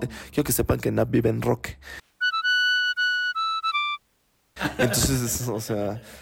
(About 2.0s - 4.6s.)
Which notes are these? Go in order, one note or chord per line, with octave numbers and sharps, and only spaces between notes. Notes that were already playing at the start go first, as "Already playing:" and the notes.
F#6
E6
F#6
F#6
E6
E6
D6